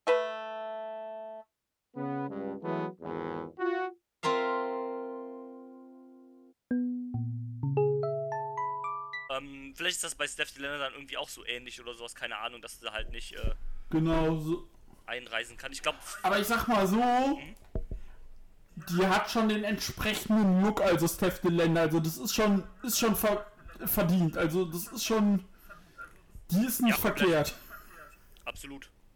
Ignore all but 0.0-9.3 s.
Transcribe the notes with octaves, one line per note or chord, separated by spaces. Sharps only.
A3 B4 E5
C#3 B3
C#2 G2
E3 F#3 G#3 A3 B3
G#1 E2
F4 F#4
C4 F4 A#4 E5 F5
B3
A#2
C#3
G#4
E5
A5
B5
D6
B6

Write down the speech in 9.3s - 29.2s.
Ähm, vielleicht ist das bei Steph Delaney dann irgendwie auch so ähnlich oder sowas, keine Ahnung, dass sie halt nicht äh, Genau so. einreisen kann. Ich glaube, Aber ich sag mal so, die hat schon den entsprechenden Look, also Steph Deländer. Also das ist schon, ist schon ver verdient. Also das ist schon, die ist nicht Ja, verkehrt. absolut.